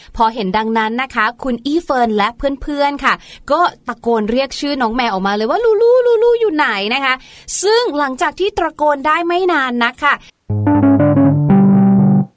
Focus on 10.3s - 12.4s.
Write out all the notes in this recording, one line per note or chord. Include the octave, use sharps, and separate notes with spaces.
G#2
D4
G#2
C#4
D3 D4
C#4
D3
B2 G3
B2
D3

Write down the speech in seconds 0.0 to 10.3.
พอเห็นดังนั้นนะคะ คุณอีเฟิร์นและเพื่อนๆค่ะก็ตะโกนเรียกชื่อน้องแมวออกมาเลยว่าลูลูลูลูอยู่ไหนนะคะซึ่งหลังจากที่ตะโกนได้ไม่นานนักค่ะ